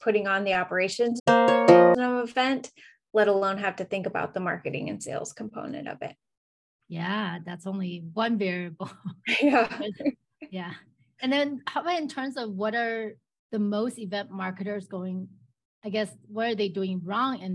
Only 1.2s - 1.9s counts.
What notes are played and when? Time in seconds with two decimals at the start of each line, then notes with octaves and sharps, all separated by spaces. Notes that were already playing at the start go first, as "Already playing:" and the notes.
1.27 A#3 C5
1.48 C#5
1.68 F3 D#5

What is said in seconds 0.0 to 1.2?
putting on the operations